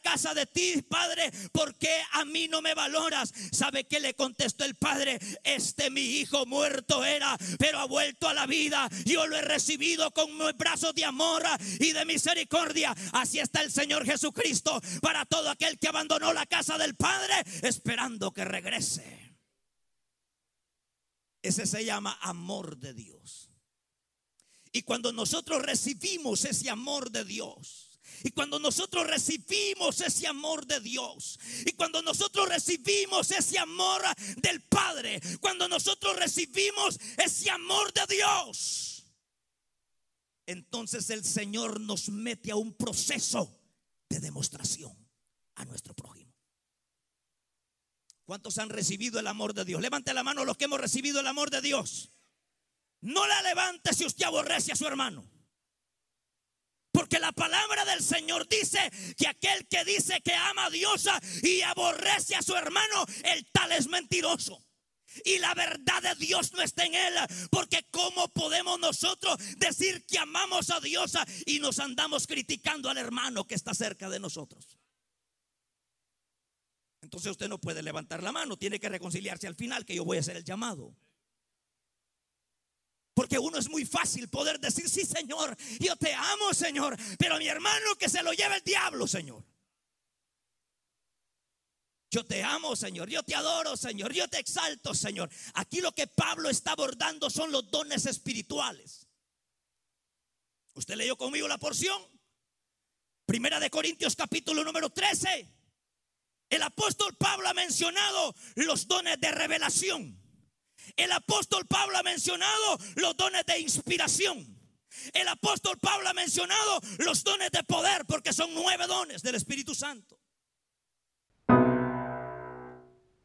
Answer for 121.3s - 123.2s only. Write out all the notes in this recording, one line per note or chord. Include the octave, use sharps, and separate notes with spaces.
B1 C3 B3 D#6